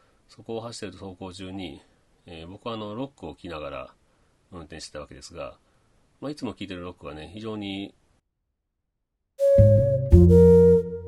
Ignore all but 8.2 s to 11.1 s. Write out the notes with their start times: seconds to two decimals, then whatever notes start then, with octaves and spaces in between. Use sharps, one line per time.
9.40 C#5
9.58 G#2
9.77 C3
10.12 F2 F4
10.29 A#4